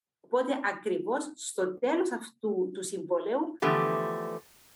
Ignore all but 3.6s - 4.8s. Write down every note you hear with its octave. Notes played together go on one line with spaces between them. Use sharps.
D3 E3 F3 A3 B3 G4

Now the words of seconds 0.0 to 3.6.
Οπότε ακριβώς στο τέλος αυτού του συμβολέου